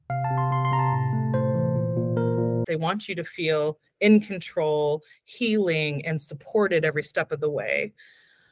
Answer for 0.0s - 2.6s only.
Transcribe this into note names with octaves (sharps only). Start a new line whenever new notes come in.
C3 F5
A5
C3
C6
C3 C6
C6
C3 A#5
A5
A2
A3
A2 C5
E3
A#2
A#2
A#3 A#4
A#2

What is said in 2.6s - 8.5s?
They want you to feel in control, healing, and supported every step of the way.